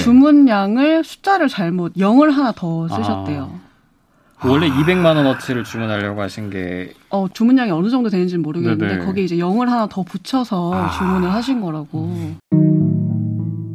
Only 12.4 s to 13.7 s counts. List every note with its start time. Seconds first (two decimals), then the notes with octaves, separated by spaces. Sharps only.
12.52 D#3 F#3 D#4
12.80 A2
13.10 A2
13.39 E3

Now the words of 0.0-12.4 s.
주문량을 숫자를 잘못 0을 하나 더 쓰셨대요. 원래 200만 원어치를 주문하려고 하신 게 어, 주문량이 어느 정도 되는지는 모르겠는데 네네. 거기에 이제 0을 하나 더 붙여서 아. 주문을 하신 거라고.